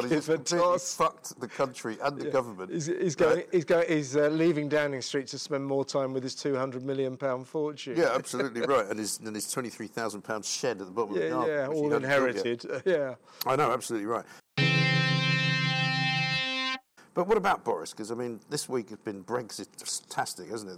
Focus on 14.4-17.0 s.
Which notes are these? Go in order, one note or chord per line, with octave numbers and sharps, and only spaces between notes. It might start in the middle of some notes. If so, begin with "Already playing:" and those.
C#3 E3 C4